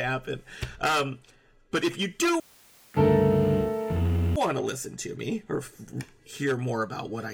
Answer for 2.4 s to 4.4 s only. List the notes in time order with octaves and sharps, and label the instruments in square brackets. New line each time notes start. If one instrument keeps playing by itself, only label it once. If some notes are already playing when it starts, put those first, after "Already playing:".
[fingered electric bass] C#2 G2 D3 [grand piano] A3 A4 A#4
[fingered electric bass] F2 E3